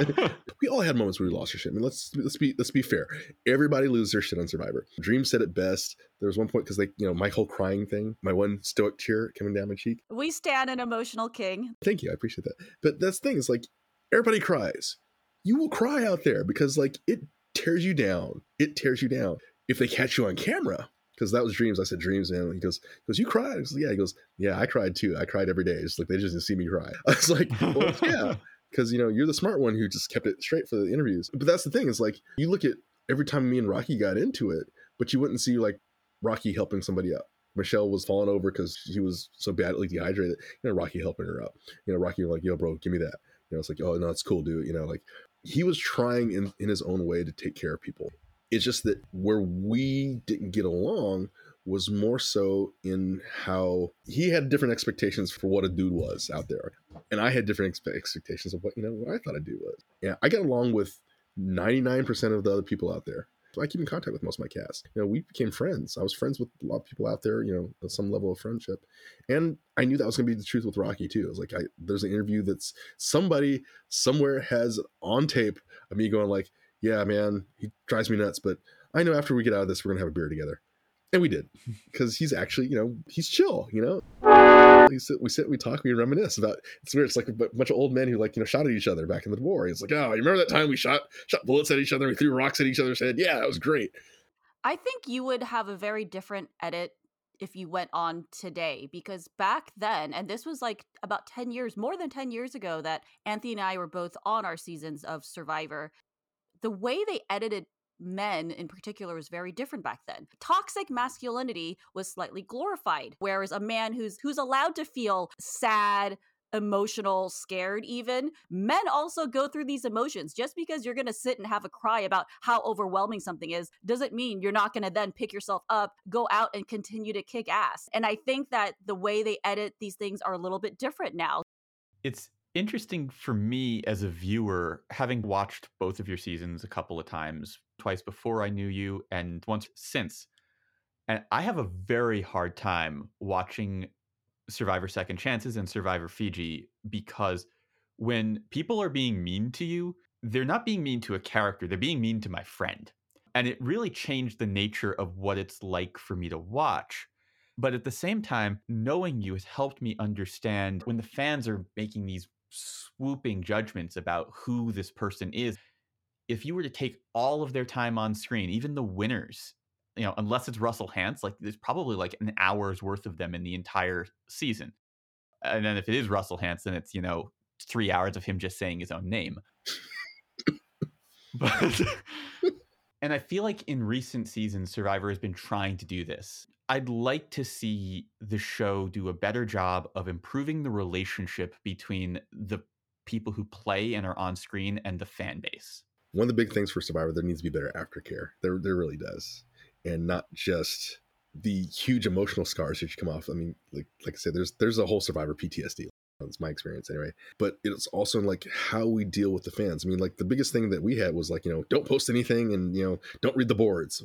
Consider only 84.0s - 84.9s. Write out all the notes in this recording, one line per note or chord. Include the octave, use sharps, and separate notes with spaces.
B3 D4 F#4 G#4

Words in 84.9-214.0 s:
He sit we sit we talk we reminisce about it's weird it's like a bunch of old men who like you know shot at each other back in the war. He's like oh you remember that time we shot shot bullets at each other? We threw rocks at each other's head? Yeah that was great. I think you would have a very different edit if you went on today because back then, and this was like about 10 years, more than 10 years ago, that Anthony and I were both on our seasons of Survivor. The way they edited men in particular was very different back then. Toxic masculinity was slightly glorified, whereas a man who's who's allowed to feel sad, emotional, scared even. Men also go through these emotions. Just because you're going to sit and have a cry about how overwhelming something is doesn't mean you're not going to then pick yourself up, go out and continue to kick ass. And I think that the way they edit these things are a little bit different now. It's interesting for me as a viewer, having watched both of your seasons a couple of times, twice before I knew you and once since. And I have a very hard time watching Survivor Second Chances and Survivor Fiji because when people are being mean to you, they're not being mean to a character, they're being mean to my friend. And it really changed the nature of what it's like for me to watch. But at the same time, knowing you has helped me understand when the fans are making these swooping judgments about who this person is. If you were to take all of their time on screen, even the winners, you know, unless it's Russell Hantz, like there's probably like an hour's worth of them in the entire season. And then if it is Russell Hantz, then it's, you know, three hours of him just saying his own name. but and I feel like in recent seasons, Survivor has been trying to do this. I'd like to see the show do a better job of improving the relationship between the people who play and are on screen and the fan base. One of the big things for Survivor, there needs to be better aftercare. There, there really does, and not just the huge emotional scars that you come off. I mean, like like I said, there's there's a whole Survivor PTSD. That's my experience anyway. But it's also like how we deal with the fans. I mean, like the biggest thing that we had was like, you know, don't post anything and, you know, don't read the boards.